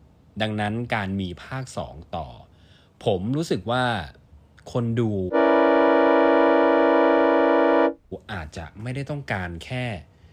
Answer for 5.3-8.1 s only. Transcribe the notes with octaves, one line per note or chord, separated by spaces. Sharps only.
C#4 E4 A#4 B4 D5